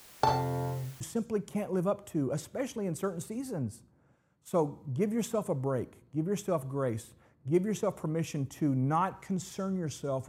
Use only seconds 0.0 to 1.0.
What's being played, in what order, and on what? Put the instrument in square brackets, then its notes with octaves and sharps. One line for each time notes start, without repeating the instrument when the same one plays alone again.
[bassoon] F2 [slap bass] C3 [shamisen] A5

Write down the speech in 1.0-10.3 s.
simply can't live up to, especially in certain seasons. So give yourself a break, give yourself grace. Give yourself permission to not concern yourself